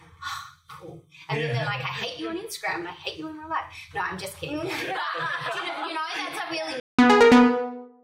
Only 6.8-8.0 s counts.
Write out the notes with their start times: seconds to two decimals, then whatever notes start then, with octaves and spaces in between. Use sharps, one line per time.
6.99 B3
7.10 G#4
7.21 A#4
7.32 B3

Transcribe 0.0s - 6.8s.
oh, cool and then they're like I hate you on Instagram and I hate you in real life no I'm just kidding but, you know, you know that's a really